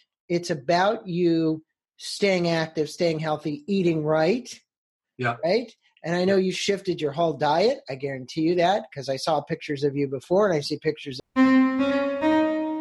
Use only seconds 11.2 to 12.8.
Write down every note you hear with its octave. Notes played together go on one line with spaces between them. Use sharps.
C4
C#4
D#4